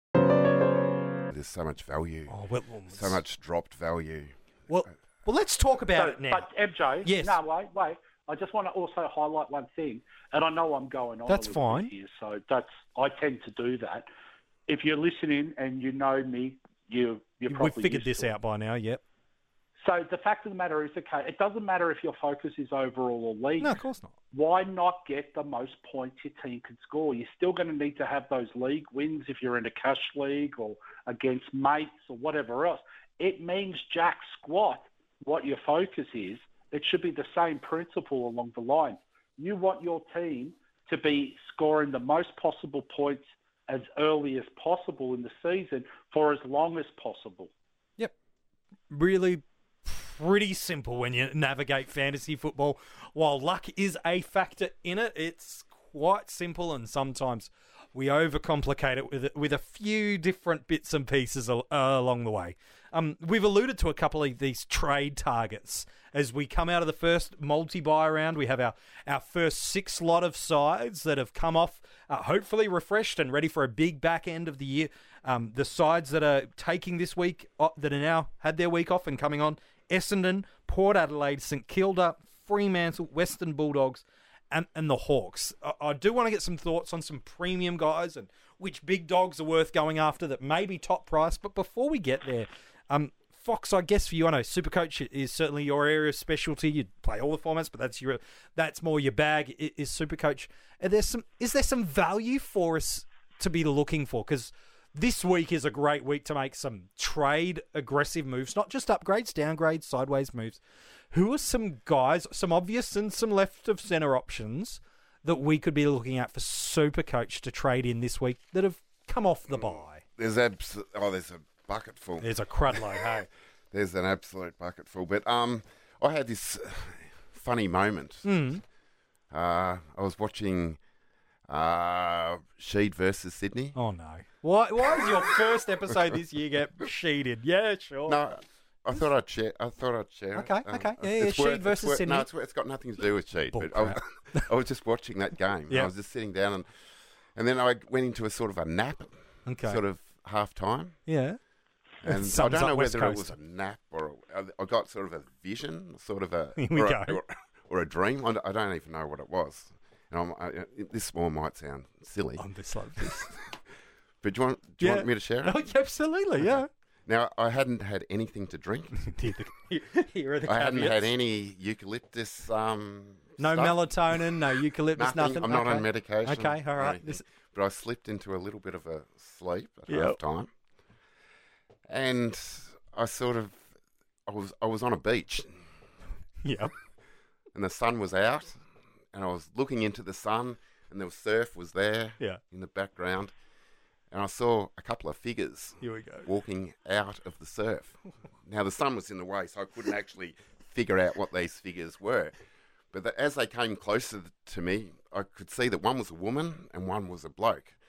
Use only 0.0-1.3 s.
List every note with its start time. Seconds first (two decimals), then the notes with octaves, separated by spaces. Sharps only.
0.14 C#3 F#3 B3 C5
0.30 D5
0.45 C#5
0.61 C5
0.76 C#5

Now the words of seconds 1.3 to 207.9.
There's so much value, Oh well, well, so much dropped value. Well, well, let's talk about So, it now. But MJ, Yes. no, wait, wait. I just want to also highlight one thing, and I know I'm going on. That's a little bit fine. Here, so that's I tend to do that. If you're listening and you know me, you you're probably We've figured used this to it. out by now. Yep. So the fact of the matter is, okay, it doesn't matter if your focus is overall or league. No, of course not. Why not get the most points your team can score? You're still going to need to have those league wins if you're in a cash league or against mates or whatever else. It means jack squat what your focus is. It should be the same principle along the line. You want your team to be scoring the most possible points as early as possible in the season for as long as possible. Yep. Really pretty simple when you navigate fantasy football. While luck is a factor in it, it's quite simple and sometimes we overcomplicate it with with a few different bits and pieces al- uh, along the way. Um, we've alluded to a couple of these trade targets as we come out of the first multi-bye round. We have our, our first six lot of sides that have come off, uh, hopefully refreshed and ready for a big back end of the year. Um, the sides that are taking this week uh, that are now had their week off and coming on: Essendon, Port Adelaide, St Kilda, Fremantle, Western Bulldogs and, and the Hawks. I, I do want to get some thoughts on some premium guys and which big dogs are worth going after that may be top price. But before we get there, um, Fox, I guess for you, I know Supercoach is certainly your area of specialty. You play all the formats, but that's your that's more your bag. i- Is Supercoach? Are there some? Is there some value for us to be looking for? Because this week is a great week to make some trade aggressive moves, not just upgrades, downgrades, sideways moves. Who are some guys, some obvious and some left of center options that we could be looking at for Super Coach to trade in this week that have come off the bye? There's abs- oh, there's a bucket full. There's a crud load, hey. There's an absolute bucket full. But um, I had this funny moment. Hmm. Uh, I was watching uh, Sheed versus Sydney. Oh no! Why? Why is your first episode this year get sheeted? Yeah, sure. No, I thought I'd share. I thought I'd share. it. Okay, okay. Yeah, yeah, Sheed worth- versus worth- Sydney. No, it's, it's got nothing to do with Sheed. Bull But I, was, I was just watching that game. Yeah. I was just sitting down, and and then I went into a sort of a nap, Okay. sort of half time. Yeah. And I don't know whether it was a nap or a, I got sort of a vision, sort of a Here we or, a go. or, or a dream. I don't even know what it was. I, this one might sound silly, I'm this like this. but do you want do you Yeah. want me to share it? Oh, absolutely, yeah. Now I hadn't had anything to drink. Here are the I hadn't had any eucalyptus. Um, No stuff. melatonin, no eucalyptus, Nothing. nothing. I'm not on medication. Okay, all right. This- But I slipped into a little bit of a sleep at Yep. half time, and I sort of I was I was on a beach, Yep. and the sun was out, and I was looking into the sun, and the surf was there Yeah. in the background, and I saw a couple of figures Here we go. walking out of the surf. now the sun was in the way, so I couldn't actually figure out what these figures were. But the, as they came closer to me, I could see that one was a woman and one was a bloke.